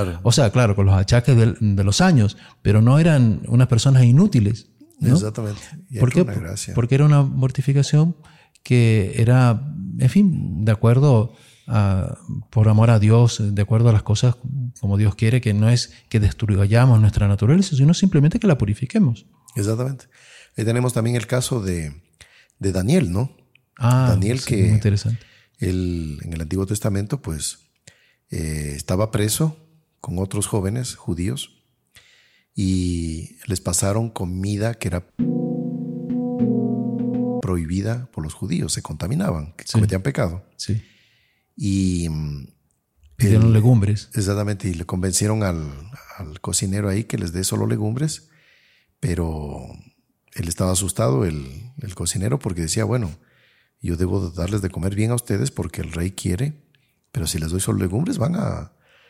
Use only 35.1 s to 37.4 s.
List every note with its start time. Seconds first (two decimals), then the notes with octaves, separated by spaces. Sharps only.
35.19 D3 F3 A#3 B3
36.10 B3
36.39 B2 G#3 A#3
36.99 B3
37.14 B3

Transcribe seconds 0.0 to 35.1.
O sea, claro, con los achaques de, los años, pero no eran unas personas inútiles. Exactamente. ¿Por qué? Porque era una mortificación que era, en fin, de acuerdo a, por amor a Dios, de acuerdo a las cosas como Dios quiere, que no es que destruyamos nuestra naturaleza, sino simplemente que la purifiquemos. Exactamente. Ahí tenemos también el caso de, de Daniel, ¿no? Ah, Daniel que muy interesante. Él, en el Antiguo Testamento, pues, eh, estaba preso con otros jóvenes judíos y les pasaron comida que era